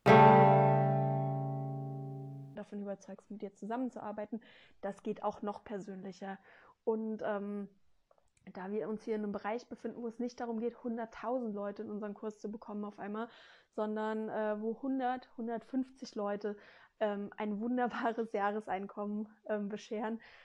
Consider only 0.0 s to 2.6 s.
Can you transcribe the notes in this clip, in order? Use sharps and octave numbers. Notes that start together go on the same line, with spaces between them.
C#3 G3 A3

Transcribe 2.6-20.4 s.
davon überzeugst, mit dir zusammenzuarbeiten. Das geht auch noch persönlicher. Und ähm, da wir uns hier in einem Bereich befinden, wo es nicht darum geht, 100.000 Leute in unseren Kurs zu bekommen auf einmal, sondern äh, wo 100, 150 Leute ähm, ein wunderbares Jahreseinkommen ähm, bescheren,